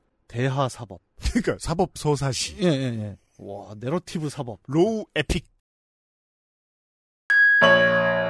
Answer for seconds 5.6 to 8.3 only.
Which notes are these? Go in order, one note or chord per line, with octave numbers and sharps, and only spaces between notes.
G#6
A#1 C#5 F#7